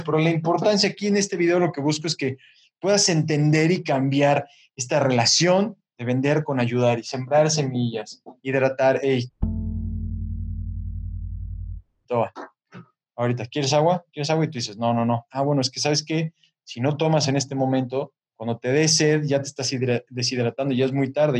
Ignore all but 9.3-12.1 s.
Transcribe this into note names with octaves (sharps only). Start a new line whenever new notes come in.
G1 F2 A3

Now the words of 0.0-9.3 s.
Pero la importancia aquí en este video lo que busco es que puedas entender y cambiar esta relación de vender con ayudar y sembrar semillas, hidratar, hey,